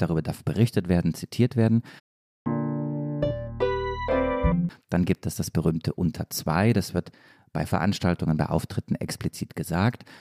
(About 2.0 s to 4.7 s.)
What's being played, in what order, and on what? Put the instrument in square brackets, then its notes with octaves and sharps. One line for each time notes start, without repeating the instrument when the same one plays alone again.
[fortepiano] A#2 [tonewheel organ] D3
[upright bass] D#1 [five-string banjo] D5
[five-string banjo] G4 B4 [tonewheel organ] B5
[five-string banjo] A3 F4 [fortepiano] C4 C5 [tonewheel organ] B4 D5
[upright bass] D#3 F3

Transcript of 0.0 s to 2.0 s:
Darüber darf berichtet werden, zitiert werden.